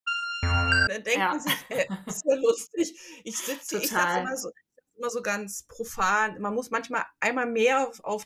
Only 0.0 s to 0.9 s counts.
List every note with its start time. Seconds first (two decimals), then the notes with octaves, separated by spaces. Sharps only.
0.07 F6
0.43 F2
0.72 G6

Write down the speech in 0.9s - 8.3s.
dann denken ja. sich, äh, ist ja lustig. Ich sitze, ich sag immer so, immer so ganz profan. Man muss manchmal einmal mehr auf, auf